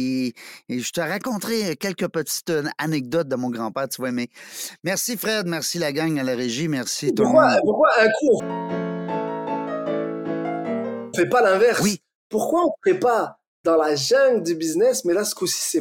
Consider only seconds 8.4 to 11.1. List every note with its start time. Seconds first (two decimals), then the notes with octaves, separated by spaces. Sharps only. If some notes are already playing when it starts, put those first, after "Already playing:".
Already playing: F3 A3 C#4
8.50 A#5
8.69 F3 A3 C#4
9.08 E3 A3 C#4 E4 A5
9.28 A#5
9.47 E3 A3 C#4 E4 A5
9.67 D#5
9.86 E3 A3 C#4 E4 D5
10.25 E3 A3 C#4 E4
10.45 F5
10.65 A#2 G3 A#3 E5
10.84 C5